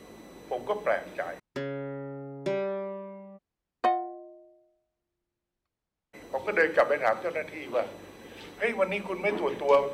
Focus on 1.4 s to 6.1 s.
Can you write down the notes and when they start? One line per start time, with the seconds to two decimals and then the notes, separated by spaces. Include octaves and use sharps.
1.56 C#3
2.46 G3
3.84 F4 D#5 F#5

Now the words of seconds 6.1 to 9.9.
ผมก็เดินกลับไปถามเจ้าหน้าที่ว่าเฮ้ยวันนี้คุณไม่ตรวจตัว